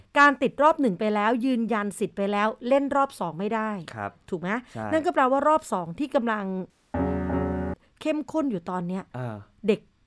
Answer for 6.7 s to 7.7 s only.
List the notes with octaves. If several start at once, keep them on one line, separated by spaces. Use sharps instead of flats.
E2 C#3 F#3
E2 C#3 F#3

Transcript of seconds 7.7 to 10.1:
เข้มข้นอยู่ตอนเนี้ยอ่าเด็ก